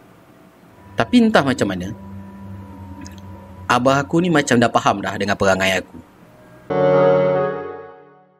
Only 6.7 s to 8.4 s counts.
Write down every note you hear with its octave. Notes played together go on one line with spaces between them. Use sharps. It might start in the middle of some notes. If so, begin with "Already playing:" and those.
Already playing: F#2 D3 F#3
G#4 A#4
F#4 G#4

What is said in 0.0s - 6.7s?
Tapi entah macam mana. Abah aku ni macam dah faham dah dengan perangai aku.